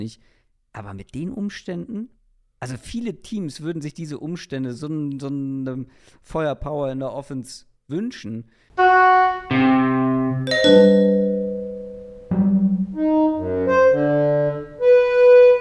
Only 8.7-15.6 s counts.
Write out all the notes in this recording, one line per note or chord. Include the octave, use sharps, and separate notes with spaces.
F#4
C3
C5 D#5
G3 G#3 D4 B4
F#3 G3
D#4
F#2
C5
D3
B4